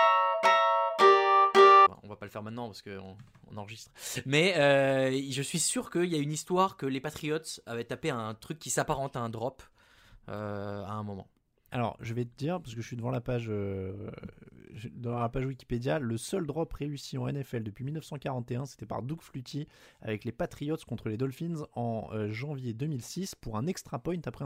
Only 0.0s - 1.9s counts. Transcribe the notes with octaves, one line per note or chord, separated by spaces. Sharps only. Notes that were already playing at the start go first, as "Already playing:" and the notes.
Already playing: C#5 E5 A#5
C#5 E5 A#5
G4 A#4 D5
G4 A#4 D5